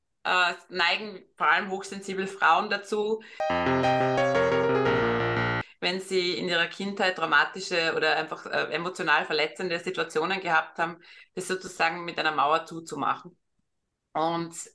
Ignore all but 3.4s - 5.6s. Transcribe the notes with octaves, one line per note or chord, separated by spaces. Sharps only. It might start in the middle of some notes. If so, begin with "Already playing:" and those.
Already playing: D#5 G5
F2
C3
C3 D#5 G5
C3
C3 C#5 F5
F2 A#4 C#5
C3 A#4 C#5
A#4
C3
G#4
A#1 A#4
A#2
A#1
A#1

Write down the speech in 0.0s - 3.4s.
äh, neigen vor allem hochsensible Frauen dazu,